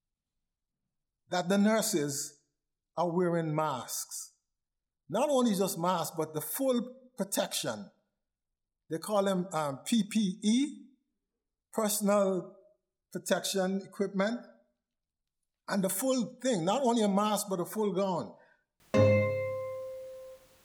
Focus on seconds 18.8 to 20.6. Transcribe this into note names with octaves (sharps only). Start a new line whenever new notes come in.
G#2 C#3 G#3 C5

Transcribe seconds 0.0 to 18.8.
that the nurses are wearing masks. Not only just masks, but the full protection. They call them um, PPE, personal protection equipment, and the full thing, not only a mask, but a full gown.